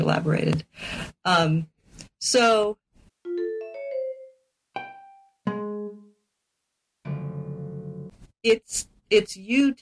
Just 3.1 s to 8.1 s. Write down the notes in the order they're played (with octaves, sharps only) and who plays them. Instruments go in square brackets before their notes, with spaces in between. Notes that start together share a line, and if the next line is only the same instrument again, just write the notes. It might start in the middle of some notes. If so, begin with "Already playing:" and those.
[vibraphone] F4
A4
E5
C#5
C5
[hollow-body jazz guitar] G5
G#3
[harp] F#1 D3 F3 A3 D7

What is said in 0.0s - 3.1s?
elaborated. Um, so